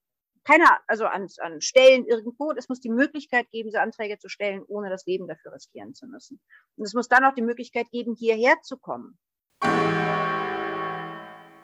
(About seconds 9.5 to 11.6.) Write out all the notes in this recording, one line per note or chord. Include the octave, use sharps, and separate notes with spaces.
A1 A2 G#3 G5 C#6